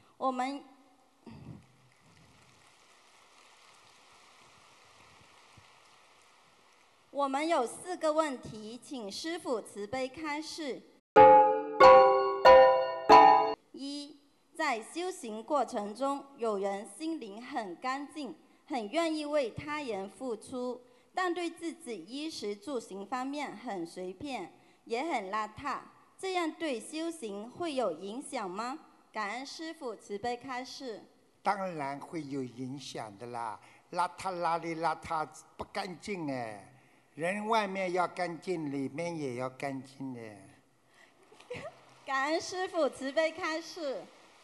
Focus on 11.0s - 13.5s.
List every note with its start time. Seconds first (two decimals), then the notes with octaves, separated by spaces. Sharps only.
11.16 D4 A4 C5
11.80 G4 C5 G5 B5
12.45 C5 E5 G5 B5
13.09 D4 A4 E5 G5 B5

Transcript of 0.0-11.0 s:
我们。我们有四个问题，请师傅慈悲开示。